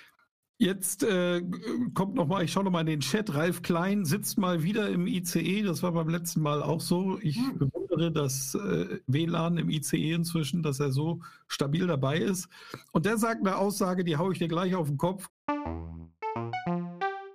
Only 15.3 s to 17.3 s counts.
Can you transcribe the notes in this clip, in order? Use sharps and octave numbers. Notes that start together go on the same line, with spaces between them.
D4
E2
A4
A#2
F#5
F3
G4